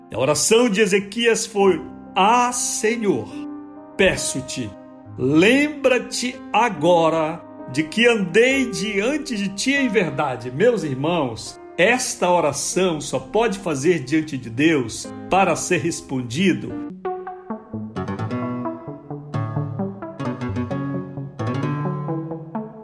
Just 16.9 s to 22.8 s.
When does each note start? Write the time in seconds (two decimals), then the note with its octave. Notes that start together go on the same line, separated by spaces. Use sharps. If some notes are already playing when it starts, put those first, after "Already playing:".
Already playing: F#3
17.05 F#4
17.27 F#4
17.50 A3
17.73 A2
17.96 F#2 C#3
18.08 G2
18.19 A2 E3
18.31 B2
18.42 E4
18.65 E4
18.87 D3
19.10 D3
19.34 A2 D3
19.56 D3
19.79 G3
20.02 E4
20.20 C#3
20.25 B2 D4
20.41 B2
20.48 G2
20.56 B2
20.71 C#3 F#3
20.94 F#3
21.17 C#3
21.39 A2 E3
21.47 B2
21.54 C#3
21.63 B2 D3
21.85 F#3
22.08 E3
22.31 E3
22.55 A3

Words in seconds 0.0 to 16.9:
A oração de Ezequias foi: Ah, Senhor, peço-te, lembra-te agora de que andei diante de ti em verdade. Meus irmãos, esta oração só pode fazer diante de Deus para ser respondido